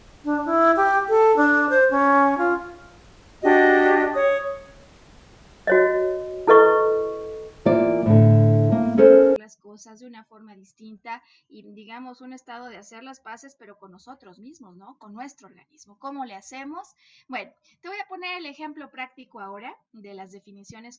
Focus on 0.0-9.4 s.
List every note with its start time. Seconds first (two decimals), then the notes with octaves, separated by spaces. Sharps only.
0.25 D4
0.46 E4
0.76 G4
1.09 A4
1.37 D4
1.69 C5
1.91 C#4
2.38 F4
3.42 D4 F#4 G4 D#5
4.14 C#5 D#6
5.67 F#4 C#5 D#5
6.47 E4 A4 B4 D#5 C#6
7.65 E3 A#3 F4 D5
8.06 A2 D3
8.72 A#3
8.98 C#4 A4 A#4 C5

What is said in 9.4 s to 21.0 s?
las cosas de una forma distinta y digamos un estado de hacer las paces pero con nosotros mismos, ¿no? Con nuestro organismo. ¿Cómo le hacemos? Bueno, te voy a poner el ejemplo práctico ahora de las definiciones